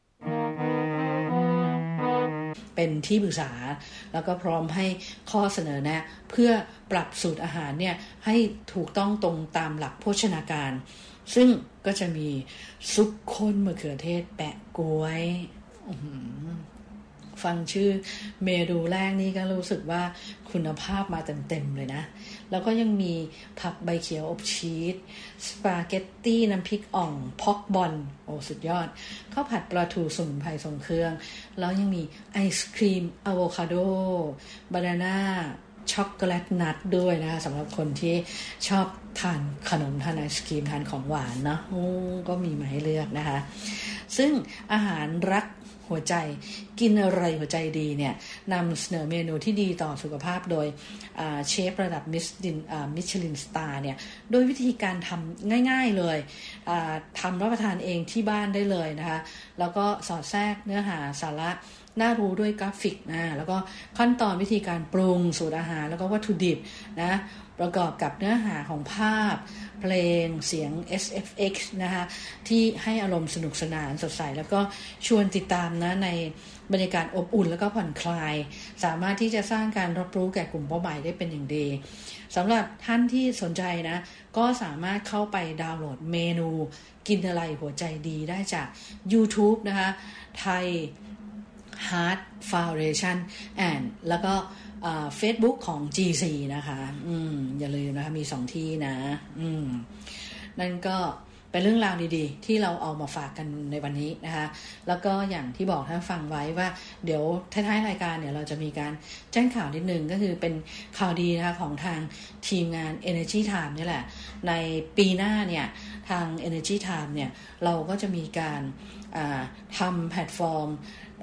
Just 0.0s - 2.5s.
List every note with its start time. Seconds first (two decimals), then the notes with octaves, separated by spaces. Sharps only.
0.23 D#3 A#3
0.58 D#3 B3
0.94 C4
1.28 F3 B3
1.64 E3
1.98 D#3 B3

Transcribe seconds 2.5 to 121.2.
เป็นที่ปรึกษาแล้วก็พร้อมให้ข้อเสนอแนะเพื่อปรับสูตรอาหารเนี่ยให้ถูกต้องตรงตามหลักโภชนาการซึ่งก็จะมีซุปข้นมะเขือเทศแปะกล้วยฟังชื่อเมนูแรกนี่ก็รู้สึกว่าคุณภาพมาเต็มๆเลยนะแล้วก็ยังมีผักใบเขียวอบชีสสปาเกตตี้น้ำพริกอ่อง พอกบอล โอ้สุดยอดข้าวผัดปลาทูสมุนไพรทรงเครื่องแล้วยังมีไอศครีมอะโวคาโดบานาน่าช็อกโกแลตนัทด้วยนะคะสำหรับคนที่ชอบทานขนมทานไอศครีมทานของหวานเนาะก็มีมาให้เลือกนะคะซึ่งอาหารรักหัวใจกินอะไรหัวใจดีเนี่ยนำเสนอเมนูที่ดีต่อสุขภาพโดยเชฟระดับมิสดิน Michelin star เนี่ย โดยวิธีการทำง่ายๆเลยทำรับประทานเองที่บ้านได้เลยนะคะแล้วก็สอดแทรกเนื้อหาสาระน่ารู้ด้วยกราฟิกนะแล้วก็ขั้นตอนวิธีการปรุงสูตรอาหาร แล้วก็วัตถุดิบนะประกอบกับเนื้อหาของภาพ เพลงเสียง SFX นะคะที่ให้อารมณ์สนุกสนานสดใส แล้วก็ชวนติดตามนะในบรรยากาศอบอุ่นแล้วก็ผ่อนคลายสามารถที่จะสร้างการรับรู้แก่กลุ่มเป้าหมายได้เป็นอย่างดีสำหรับท่านที่สนใจนะก็สามารถเข้าไปดาวน์โหลดเมนูกินอะไรหัวใจดีได้จาก YouTube นะคะ ไทย Heart Foundation and แล้วก็ เฟซบุ๊กของ GC นะคะ อืม อย่าลืมนะคะ มีสองที่นะอืมนั่นก็เป็นเรื่องราวดีๆ ที่เราเอามาฝากกันในวันนี้นะคะแล้วก็อย่างที่บอกท่านฟังไว้ว่าเดี๋ยวท้ายๆรายการเนี่ยเราจะมีการแจ้งข่าวนิดนึงก็คือเป็นข่าวดีนะคะของทาง ทีมงาน Energy Time นี่แหละ ในปีหน้าเนี่ย ทาง Energy Time เนี่ย เราก็จะมีการทำแพลตฟอร์ม